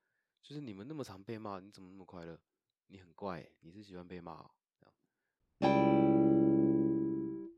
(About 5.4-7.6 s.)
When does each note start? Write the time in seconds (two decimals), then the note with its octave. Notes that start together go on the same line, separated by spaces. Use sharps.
5.62 C#2 G3 E4 G5